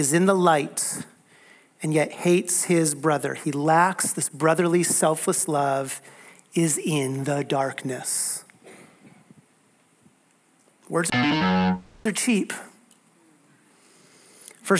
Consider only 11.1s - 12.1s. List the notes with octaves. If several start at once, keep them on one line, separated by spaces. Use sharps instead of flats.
B2
D3
D#3
F#2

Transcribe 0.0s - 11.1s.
is in the light and yet hates his brother, he lacks this brotherly, selfless love, is in the darkness. Words